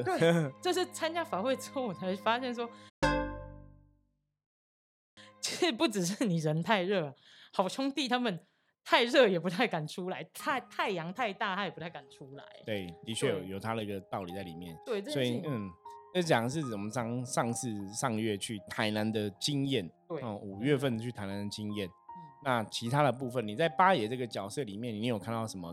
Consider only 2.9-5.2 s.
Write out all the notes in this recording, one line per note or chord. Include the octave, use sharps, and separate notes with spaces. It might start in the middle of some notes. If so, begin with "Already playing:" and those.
G1 D4 C5 G#6